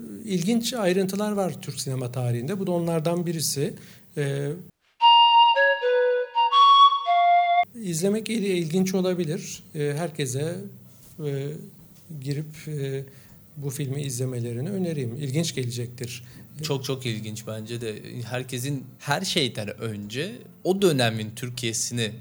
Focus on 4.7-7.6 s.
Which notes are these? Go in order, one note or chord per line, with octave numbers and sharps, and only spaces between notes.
A#5
C#5
B4
A#5
C#6
F5